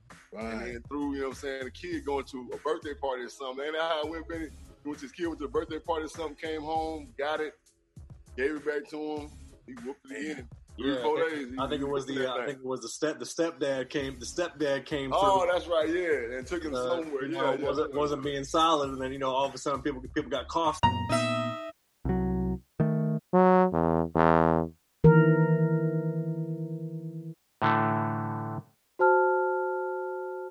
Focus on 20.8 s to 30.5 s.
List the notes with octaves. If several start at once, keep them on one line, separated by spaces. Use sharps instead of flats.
F#2 A#2 B3 A#5
A#2 B3 D#4 E5
C2 F#3
D#3 A3
F#3
E2
E2
D#3 E3 A#4
A2 D3 E3 A3
F#4 C5 A5 F6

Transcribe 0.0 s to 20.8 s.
and Right. then through you know what I'm saying, the kid going to a birthday party or something. And that how it went, Benny? He went to his kid went to a birthday party or something, came home, got it, gave it back to him. He whooped it in. Three, Yeah, four I think- days. he- I think it was the uh, I thing. think it was the step the stepdad came the stepdad came Oh, through. that's right, yeah, and took him uh, somewhere. you Yeah, know, yeah, wasn't yeah. wasn't being solid, and then you know all of a sudden people people got coughs